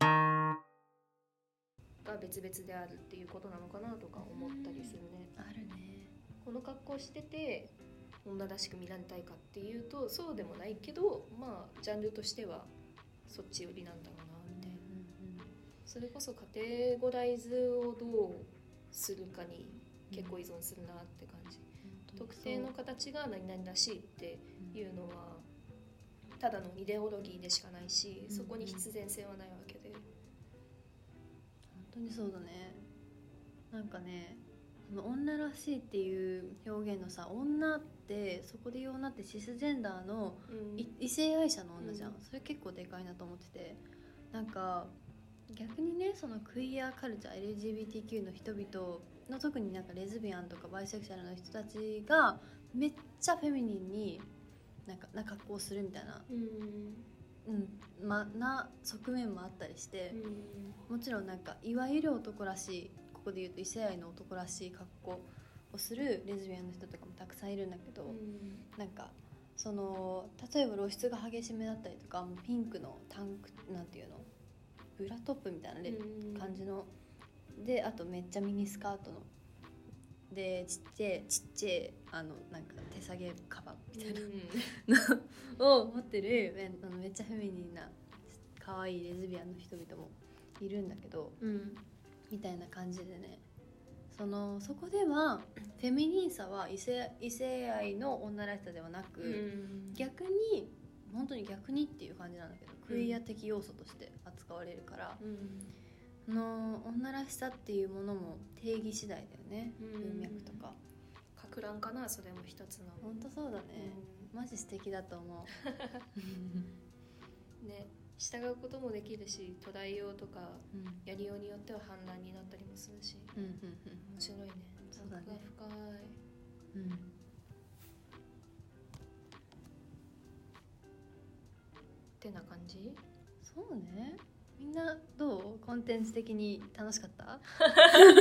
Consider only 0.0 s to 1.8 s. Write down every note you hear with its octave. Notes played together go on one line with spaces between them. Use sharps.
D#3